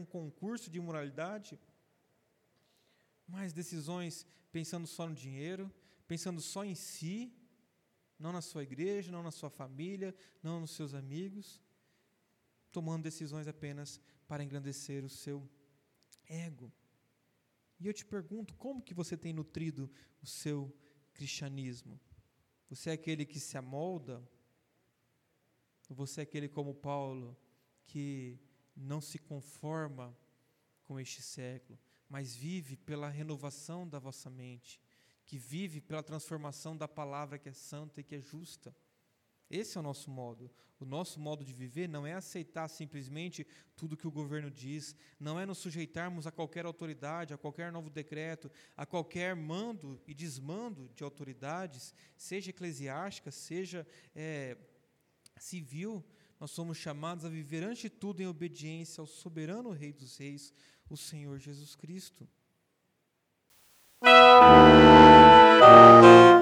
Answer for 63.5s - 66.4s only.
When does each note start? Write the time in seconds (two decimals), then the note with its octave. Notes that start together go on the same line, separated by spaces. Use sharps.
64.05 B3 B4 E5
64.40 D#2 A3 E4 B4
64.86 A5
65.61 A#2 F#3 G4 D5 D#5
66.02 F3 F4 F#4 C5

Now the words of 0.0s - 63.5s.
concurso de imoralidade, mas decisões pensando só no dinheiro, pensando só em si, não na sua igreja, não na sua família, não nos seus amigos, tomando decisões apenas para engrandecer o seu ego. E eu te pergunto, como que você tem nutrido o seu cristianismo? Você é aquele que se amolda ou você é aquele como Paulo, que não se conforma com este século, mas vive pela renovação da vossa mente, que vive pela transformação da palavra que é santa e que é justa. Esse é o nosso modo. O nosso modo de viver não é aceitar simplesmente tudo que o governo diz, não é nos sujeitarmos a qualquer autoridade, a qualquer novo decreto, a qualquer mando e desmando de autoridades, seja eclesiástica, seja é, civil, nós somos chamados a viver ante de tudo em obediência ao soberano Rei dos Reis, o Senhor Jesus Cristo.